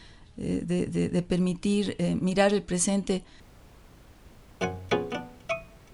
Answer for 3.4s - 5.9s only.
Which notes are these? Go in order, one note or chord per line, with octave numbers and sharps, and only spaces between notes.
F#2 C5 F#5 G#5
B3 C#4 F4 G#4 B4 C5
B3 D4
E5 C#6 D#6